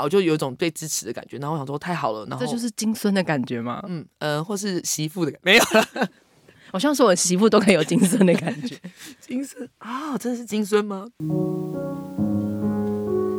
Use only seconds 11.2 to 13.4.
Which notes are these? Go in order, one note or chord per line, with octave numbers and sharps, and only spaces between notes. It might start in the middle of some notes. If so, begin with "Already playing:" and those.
Already playing: D#3
F#3
C#4
G#2
G#3
F#4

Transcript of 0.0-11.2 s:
我就有一种被支持的感觉。然后我想说太好了，然后这就是金孙的感觉吗？嗯呃，或是媳妇的感觉没有了。我希望说我媳妇都可以有金孙的感觉。金孙啊，真的是金孙吗？